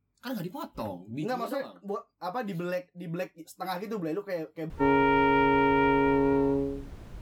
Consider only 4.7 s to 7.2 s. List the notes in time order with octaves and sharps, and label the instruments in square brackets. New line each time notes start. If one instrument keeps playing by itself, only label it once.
[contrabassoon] C#3 [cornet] A#4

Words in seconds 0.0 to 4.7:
kan enggak dipotong. Biji enggak maksudnya buat apa di black di black setengah gitu beli lu kayak kayak